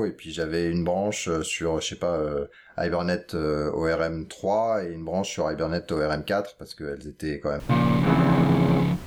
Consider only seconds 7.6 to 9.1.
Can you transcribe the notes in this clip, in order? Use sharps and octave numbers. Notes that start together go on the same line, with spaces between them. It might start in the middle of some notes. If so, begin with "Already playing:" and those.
A#2 C#3 F3
G#2 E3 C4